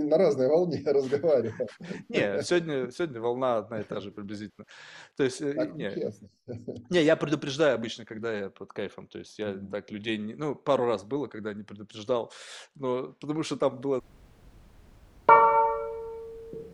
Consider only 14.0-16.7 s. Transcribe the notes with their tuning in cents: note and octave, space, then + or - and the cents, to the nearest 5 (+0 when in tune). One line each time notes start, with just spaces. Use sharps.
A#4 -45 D5 -40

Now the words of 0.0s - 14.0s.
на разной волне разговариваем. Не, сегодня, сегодня волна одна и та же приблизительно. То есть, э, так, не, не, я предупреждаю обычно, когда я под кайфом. То есть я так людей, не, ну, пару раз было, когда не предупреждал, но потому что там была